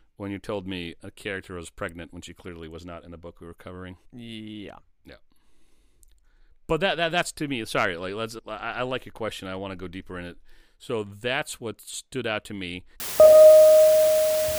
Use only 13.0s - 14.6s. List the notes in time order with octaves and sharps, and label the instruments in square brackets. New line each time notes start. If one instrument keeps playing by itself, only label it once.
[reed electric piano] D#5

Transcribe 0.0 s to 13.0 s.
when you told me a character was pregnant when she clearly was not in the book we were covering Yeah. yeah. but that, that that's to me sorry like let's I, I like your question i want to go deeper in it so that's what stood out to me